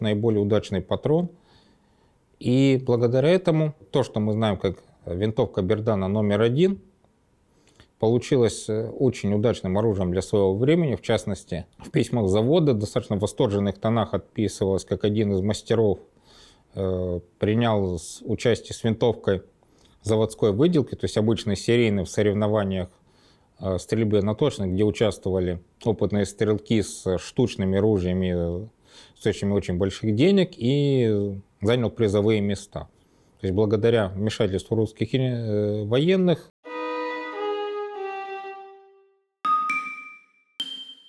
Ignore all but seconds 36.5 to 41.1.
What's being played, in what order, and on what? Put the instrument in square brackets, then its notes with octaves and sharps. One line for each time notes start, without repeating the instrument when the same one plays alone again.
[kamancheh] D#4 B4
G#4
G4
[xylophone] D#6
D7
G7